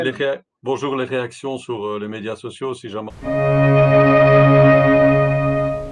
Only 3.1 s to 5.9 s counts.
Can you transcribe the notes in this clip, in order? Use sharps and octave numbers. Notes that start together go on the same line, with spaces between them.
C#3 D#5